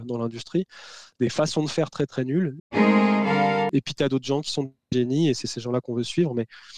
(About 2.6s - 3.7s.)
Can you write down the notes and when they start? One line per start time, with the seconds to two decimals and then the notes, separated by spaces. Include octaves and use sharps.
2.74 G#3 A3 C4 D#4 G#4 A#4
3.24 D3 G3 A4 A#4 F5